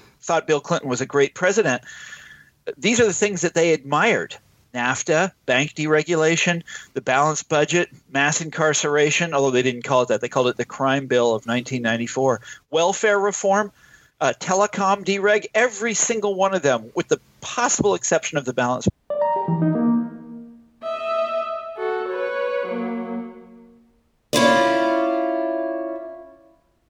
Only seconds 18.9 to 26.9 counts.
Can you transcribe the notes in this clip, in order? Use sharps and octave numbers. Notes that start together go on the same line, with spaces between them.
D5
A#5
G4
E3
D#4
A#3
D#5 E5
F#4 A4
B4 C#5
F#3 A#3
C#4 E4 F4 D5